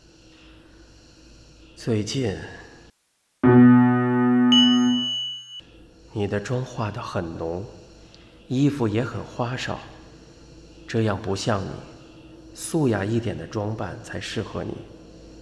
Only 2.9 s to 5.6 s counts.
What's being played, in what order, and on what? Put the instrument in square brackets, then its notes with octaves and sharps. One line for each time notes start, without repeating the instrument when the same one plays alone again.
[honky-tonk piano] B2
[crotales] F#7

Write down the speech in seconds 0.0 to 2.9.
最近，